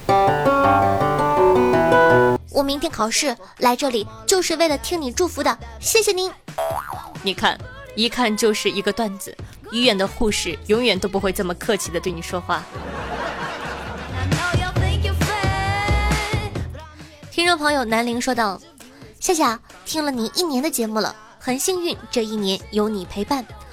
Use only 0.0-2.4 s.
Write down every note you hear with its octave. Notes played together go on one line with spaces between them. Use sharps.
G3
D3
C#4
G2
G3
D3
D4
F#2
B3
E3
B4
B2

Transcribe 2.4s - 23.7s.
我明天考试来这里就是为了听你祝福的，谢谢您。你看，一看就是一个段子。医院的护士永远都不会这么客气的对你说话。”听众朋友南陵说道：“夏夏听了你一年的节目了，很幸运这一年有你陪伴，